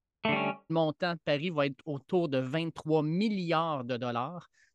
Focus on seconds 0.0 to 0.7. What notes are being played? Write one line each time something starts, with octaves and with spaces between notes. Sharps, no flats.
D3 G3 A3 C#4